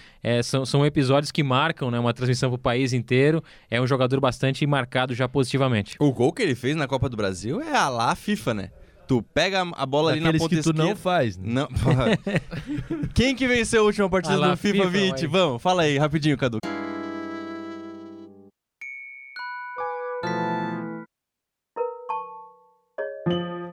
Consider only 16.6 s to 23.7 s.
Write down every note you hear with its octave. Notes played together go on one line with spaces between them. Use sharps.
G2 G#3 E4 F5
C#7 D7
B5 F#6
B4 G#5 D6
B2 E3 F3 A3 B3 A5 F6 B6
E4 A#4 B4
A5 C#6
G#4 C#5 D#5
F3 F#7